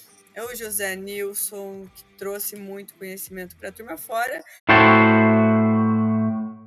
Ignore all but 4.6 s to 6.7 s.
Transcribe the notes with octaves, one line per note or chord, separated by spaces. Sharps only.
A2 E4 F#4 C5 G5 A5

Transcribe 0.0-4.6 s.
é o José Nilson, que trouxe muito conhecimento para a turma, fora